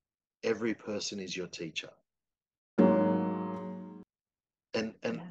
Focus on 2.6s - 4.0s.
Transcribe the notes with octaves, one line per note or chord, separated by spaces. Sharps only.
G#2 F#3 G#3 A#3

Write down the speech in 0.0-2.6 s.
every person is your teacher.